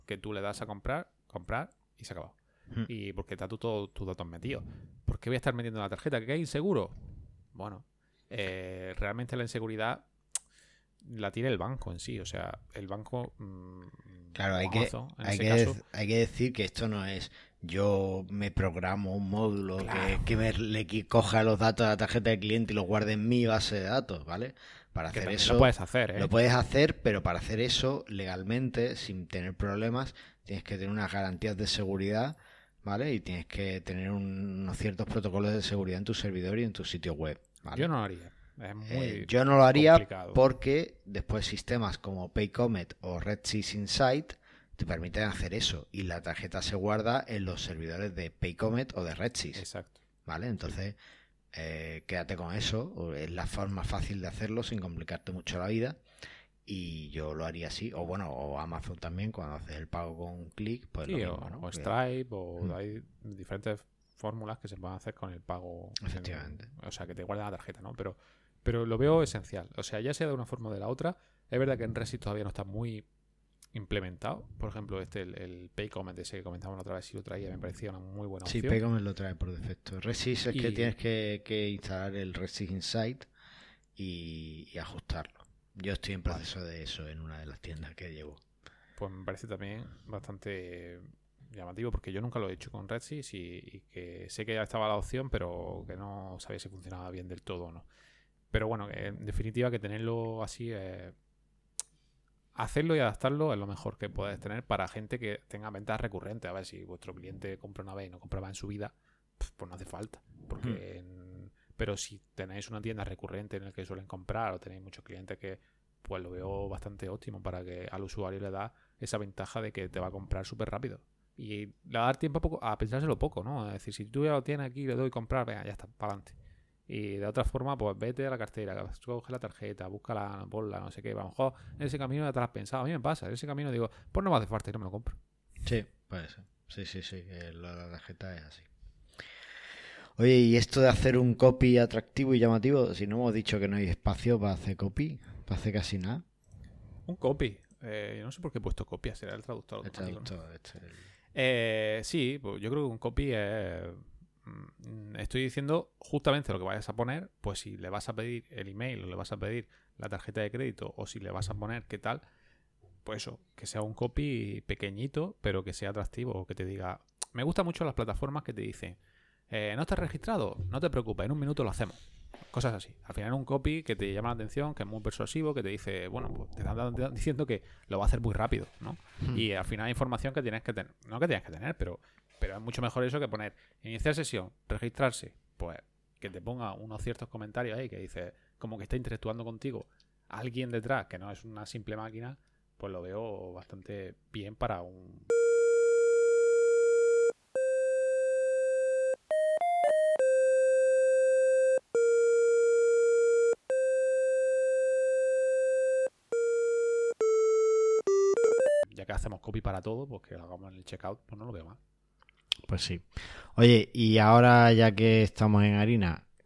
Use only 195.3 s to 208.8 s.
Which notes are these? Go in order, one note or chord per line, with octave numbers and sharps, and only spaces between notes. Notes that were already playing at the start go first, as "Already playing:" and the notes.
Already playing: A#4
C5
D#5
F5
D5
D#5
C5
A#4
C5
A#4
A4
G4
A#4
A4
A#4
C5
D5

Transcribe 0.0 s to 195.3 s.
Que tú le das a comprar, comprar y se acabó. Hmm. Y porque está tú todos tus datos metidos. ¿Por qué voy a estar metiendo la tarjeta? ¿Que es inseguro? Bueno, eh, realmente la inseguridad la tiene el banco en sí. O sea, el banco. mm, Claro, hay que, hay, que, caso, hay que decir que esto no es yo me programo un módulo que, Claro. que me, le coja los datos de la tarjeta del cliente y los guarde en mi base de datos, ¿vale? Para hacer eso lo puedes hacer, ¿eh? lo puedes hacer, pero para hacer eso legalmente, sin tener problemas, tienes que tener unas garantías de seguridad, ¿vale? Y tienes que tener un- unos ciertos protocolos de seguridad en tu servidor y en tu sitio web, ¿vale? Yo no lo haría. Es muy. Eh, yo no lo haría complicado. porque después sistemas como Paycomet o RedSys Insight te permiten hacer eso y la tarjeta se guarda en los servidores de Paycomet o de RedSys, Exacto. ¿vale? Entonces, eh, quédate con eso, es la forma fácil de hacerlo sin complicarte mucho la vida y yo lo haría así, o bueno, o Amazon también cuando haces el pago con un clic, pues Sí, lo o, mismo, ¿no? o Que- Stripe, o Mm. hay diferentes fórmulas que se pueden hacer con el pago. en- Efectivamente. o sea, que te guarden la tarjeta, ¿no? Pero, pero lo veo esencial. O sea, ya sea de una forma o de la otra. Es verdad que en Resist todavía no está muy implementado. Por ejemplo, este, el, el Paycomment ese que comentábamos la otra vez, si lo traía, me parecía una muy buena Sí, opción. Paycomet lo trae por defecto. RedSys es que tienes que, que instalar el RedSys Insight y, y ajustarlo. Yo estoy en proceso de eso en una de las tiendas que llevo. Pues me parece también bastante llamativo porque yo nunca lo he hecho con RedSys y, y que sé que ya estaba la opción, pero que no sabía si funcionaba bien del todo o no. Pero bueno, en definitiva que tenerlo así, eh, hacerlo y adaptarlo es lo mejor que puedes tener para gente que tenga ventas recurrentes. A ver, si vuestro cliente compra una vez y no compraba en su vida, pues no hace falta. Porque en- Pero si tenéis una tienda recurrente en la que suelen comprar o tenéis muchos clientes que pues lo veo bastante óptimo para que al usuario le da esa ventaja de que te va a comprar súper rápido. Y le va a dar tiempo a, poco- a pensárselo poco, ¿no? Es decir, si tú ya lo tienes aquí, le doy comprar, venga, ya está, para adelante. Y de otra forma, pues vete a la cartera, coge la tarjeta, búscala, ponla, no sé qué. A lo mejor en ese camino ya te lo has pensado. A mí me pasa, en ese camino digo, pues no me hace falta y no me lo compro. Sí, puede ser. Sí, sí, sí. la tarjeta es así. Oye, ¿y esto de hacer un copy atractivo y llamativo? Si no hemos dicho que no hay espacio para hacer copy, para hacer casi nada. Un copy. Eh, yo no sé por qué he puesto copia, será el traductor El traductor, este, Eh, sí, pues yo creo que un copy es. Mm, Estoy diciendo justamente lo que vayas a poner, pues si le vas a pedir el email o le vas a pedir la tarjeta de crédito o si le vas a poner qué tal, pues eso, que sea un copy pequeñito, pero que sea atractivo, o que te diga. Me gustan mucho las plataformas que te dicen, eh, ¿no estás registrado? No te preocupes, en un minuto lo hacemos. Cosas así. Al final un copy que te llama la atención, que es muy persuasivo, que te dice, bueno, pues te están diciendo que lo va a hacer muy rápido, ¿no? Y al final información que tienes que tener. No que tienes que tener, pero, pero es mucho mejor eso que poner iniciar sesión, registrarse, pues que te ponga unos ciertos comentarios ahí que dice, como que está interactuando contigo alguien detrás, que no es una simple máquina, pues lo veo bastante bien para un.